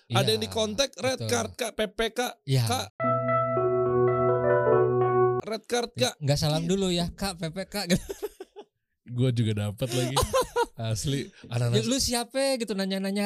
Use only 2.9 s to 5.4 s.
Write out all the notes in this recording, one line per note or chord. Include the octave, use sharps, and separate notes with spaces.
B2 B3 E5
E5
F#4
E2 B2 B3 F#4
E5
B4
D5
B4
A4
B2 B3 F#4
F#4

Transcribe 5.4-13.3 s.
red card kak. Nggak salam dulu ya kak PPK gitu. Gue juga dapat lagi asli Ya, anak-anak lu siapa gitu nanya-nanya